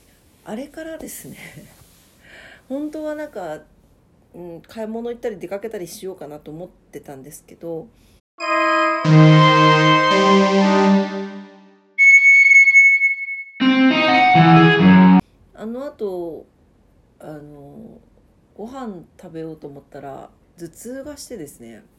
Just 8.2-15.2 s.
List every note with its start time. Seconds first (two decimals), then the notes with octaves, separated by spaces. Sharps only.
8.40 E4 D#5 C6 D#7
9.04 D#3 D#4 C5 C6
10.11 G3
10.61 D4 D#4 A5
11.98 C#7
13.61 C4
13.91 D#4
14.08 F#5
14.35 E3
14.57 G#4
14.80 F#2